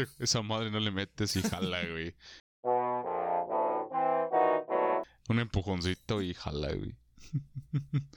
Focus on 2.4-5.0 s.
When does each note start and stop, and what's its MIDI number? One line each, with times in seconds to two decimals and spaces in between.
2.64 2.98 47
3.03 3.40 34
3.03 3.40 41
3.47 3.81 33
3.47 3.81 38
3.47 3.81 45
3.92 4.23 52
3.92 4.23 60
4.32 4.56 46
4.32 4.56 51
4.32 4.56 52
4.32 4.56 63
4.32 4.56 66
4.69 4.97 32
4.69 4.97 43
4.69 4.97 47
4.69 4.97 54
4.69 4.97 57
4.69 4.97 64